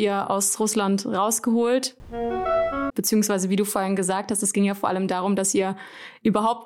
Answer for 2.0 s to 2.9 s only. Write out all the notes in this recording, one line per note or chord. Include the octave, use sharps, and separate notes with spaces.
A#3
F#4
E5
C#4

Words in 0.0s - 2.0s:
ihr aus Russland rausgeholt.